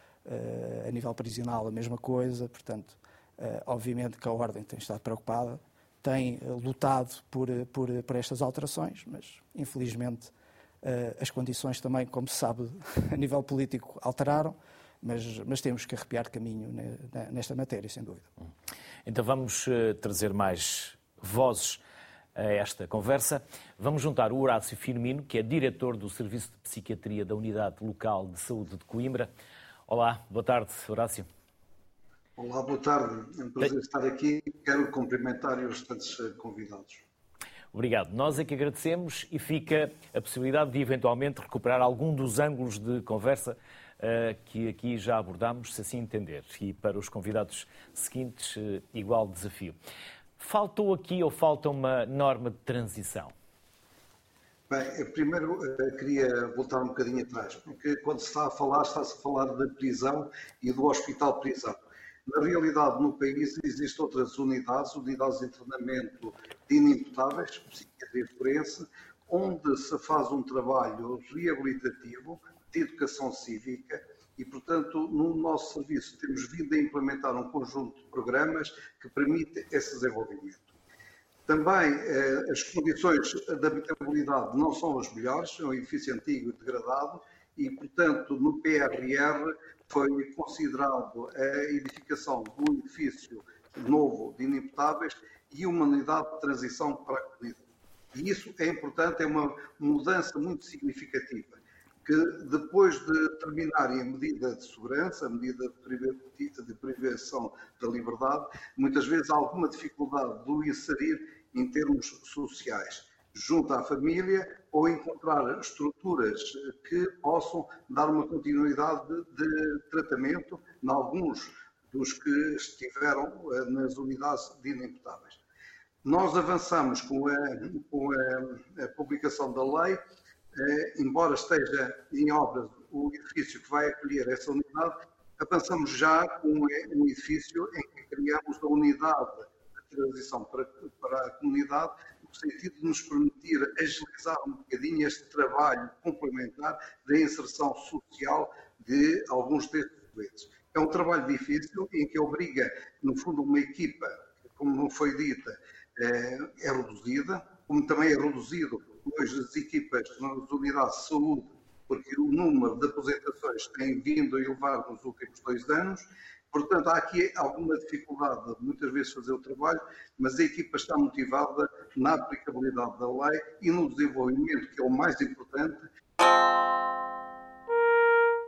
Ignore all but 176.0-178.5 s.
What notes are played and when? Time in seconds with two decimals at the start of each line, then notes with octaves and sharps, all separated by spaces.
176.19 F3 G#3 C4
177.70 A#4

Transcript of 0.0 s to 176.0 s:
uh, a nível prisional a mesma coisa. Portanto, obviamente que a Ordem tem estado preocupada, tem eh, lutado por, eh, por, eh, por estas alterações, mas infelizmente as condições também, como se sabe, a nível político alteraram, mas, mas temos que arrepiar caminho nesta matéria, sem dúvida. Então vamos trazer mais vozes a esta conversa. Vamos juntar o Horácio Firmino, que é diretor do Serviço de Psiquiatria da Unidade Local de Saúde de Coimbra. Olá, boa tarde, Horácio. Olá, boa tarde. É um prazer estar aqui. Quero cumprimentar os restantes eh, convidados. Obrigado. Nós é que agradecemos e fica a possibilidade de eventualmente recuperar algum dos ângulos de conversa uh, que aqui já abordámos, se assim entender. E para os convidados seguintes, uh, igual desafio. Faltou aqui ou falta uma norma de transição? Bem, primeiro queria voltar um bocadinho atrás, porque quando se está a falar, está-se a falar da prisão e do hospital-prisão. Na realidade, no país existem outras unidades, unidades de treinamento de inimputáveis, psiquiatria forense, onde se faz um trabalho reabilitativo de educação cívica e, portanto, no nosso serviço temos vindo a implementar um conjunto de programas que permite esse desenvolvimento. Também eh, as condições de habitabilidade não são as melhores, é um edifício antigo e degradado, e, portanto, no PRR foi considerado a edificação de um edifício novo de inimputáveis e uma unidade de transição para a comunidade. E isso é importante, é uma mudança muito significativa, que depois de terminarem a medida de segurança, a medida de privação da liberdade, muitas vezes há alguma dificuldade de o inserir em termos sociais junto à família ou encontrar estruturas que possam dar uma continuidade de, tratamento em alguns dos que estiveram eh, nas unidades de inimputáveis. Nós avançamos com a, com a, a publicação da lei, eh, embora esteja em obras o edifício que vai acolher essa unidade, avançamos já com um edifício em que criamos a unidade de transição para, para a comunidade, sentido de nos permitir agilizar um bocadinho este trabalho complementar da inserção social de alguns destes doentes. É um trabalho difícil em que obriga, no fundo, uma equipa, como não foi dita, é, é reduzida, como também é reduzido hoje as equipas nas unidades de saúde, porque o número de aposentações tem vindo a elevar nos últimos dois anos, Portanto, há aqui alguma dificuldade de muitas vezes fazer o trabalho, mas a equipa está motivada na aplicabilidade da lei e no desenvolvimento, que é o mais importante,